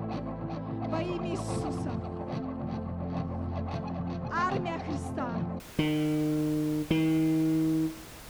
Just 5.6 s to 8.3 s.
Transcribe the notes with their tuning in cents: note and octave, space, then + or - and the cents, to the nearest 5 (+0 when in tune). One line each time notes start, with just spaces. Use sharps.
D#3 -35
D#3 +40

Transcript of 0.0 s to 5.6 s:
Во имя Иисуса. Армия Христа,